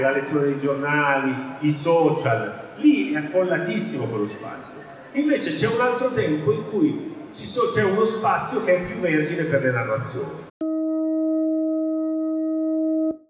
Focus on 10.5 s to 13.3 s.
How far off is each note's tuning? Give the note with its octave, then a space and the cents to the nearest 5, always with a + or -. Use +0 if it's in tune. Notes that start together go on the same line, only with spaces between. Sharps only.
D#4 +30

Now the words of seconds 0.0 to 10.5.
la lettura dei giornali, i social, lì è affollatissimo quello spazio. Invece c'è un altro tempo in cui c'è uno spazio che è più vergine per le narrazioni.